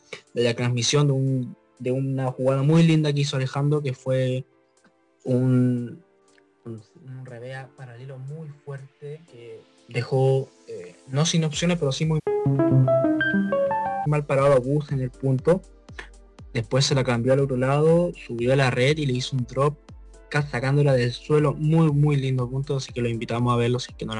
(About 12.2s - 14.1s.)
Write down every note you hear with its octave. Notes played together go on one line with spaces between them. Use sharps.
G#4
C#3
E4
C3
E5
D#4
G6
G3
C#5
A5
G5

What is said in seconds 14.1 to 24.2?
mal parado a Bus en el punto. Después se la cambió al otro lado, subió a la red y le hizo un drop sacándola del suelo. Muy, muy lindo punto, así que lo invitamos a verlo si es que no lo